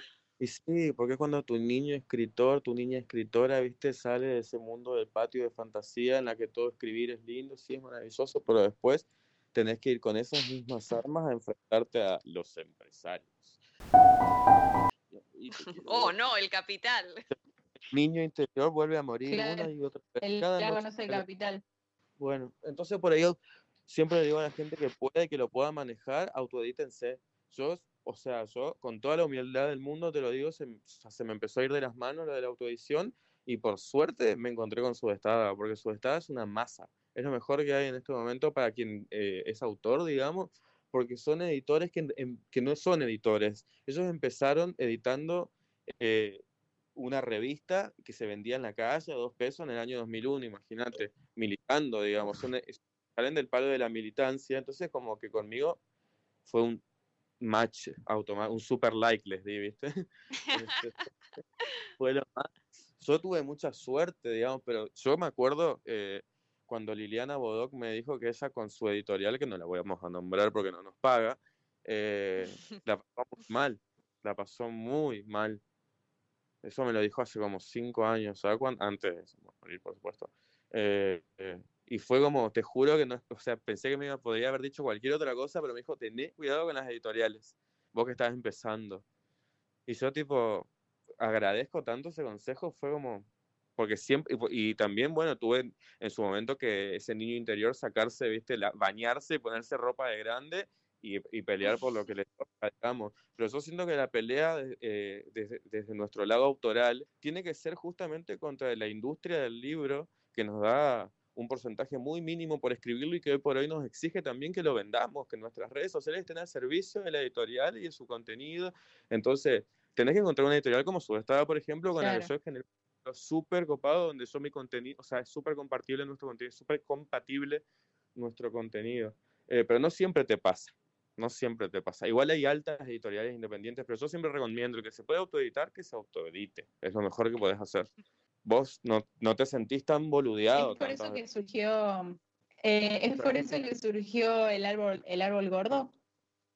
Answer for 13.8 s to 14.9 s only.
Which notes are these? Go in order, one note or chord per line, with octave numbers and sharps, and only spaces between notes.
F#5
B5
G5
B5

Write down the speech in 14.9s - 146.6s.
Y, y- Oh, no, el capital. el niño interior vuelve a morir Claro, una y otra vez. El cada ya noche conoce el capital. Bueno, entonces por ello siempre le digo a la gente que puede, que lo pueda manejar, autoedítense. Yo, o sea, yo con toda la humildad del mundo te lo digo, se, me empezó a ir de las manos lo de la autoedición y por suerte me encontré con Subestada, porque Subestada es una masa. Es lo mejor que hay en este momento para quien eh, es autor, digamos, porque son editores que, em- que no son editores. Ellos empezaron editando eh, una revista que se vendía en la calle a dos pesos en el año 2001, imagínate, militando, digamos, es- salen del palo de la militancia, entonces como que conmigo fue un match automático, un super like les di, ¿viste? Este, fue lo más. Yo tuve mucha suerte, digamos, pero yo me acuerdo eh, cuando Liliana Bodoc me dijo que ella con su editorial, que no la vamos a nombrar porque no nos paga, eh, la pasó muy mal, la pasó muy mal. Eso me lo dijo hace como cinco años, ¿sabes cuándo? Antes de morir, por supuesto. Eh, eh, y fue como, te juro que no, o sea, pensé que me iba, podría haber dicho cualquier otra cosa, pero me dijo, tené cuidado con las editoriales, vos que estás empezando. Y yo tipo, agradezco tanto ese consejo, fue como, porque siempre, y, y también, bueno, tuve en, en su momento que ese niño interior sacarse, viste, la, bañarse y ponerse ropa de grande y, y pelear por lo que le toca, digamos. Pero yo siento que la pelea eh, desde, desde nuestro lado autoral tiene que ser justamente contra la industria del libro que nos da un porcentaje muy mínimo por escribirlo y que hoy por hoy nos exige también que lo vendamos, que nuestras redes sociales estén al servicio de la editorial y de su contenido. Entonces, tenés que encontrar una editorial como Subestada, por ejemplo, con la que yo súper copado, donde yo mi contenido, o sea, es súper compartible nuestro contenido, súper compatible nuestro contenido. Eh, pero no siempre te pasa, no siempre te pasa. Igual hay altas editoriales independientes, pero yo siempre recomiendo el que se puede autoeditar, que se autoedite. Es lo mejor que puedes hacer. Vos no, no te sentís tan boludeado. Es por eso que surgió, eh, es por eso que surgió el árbol, el árbol gordo.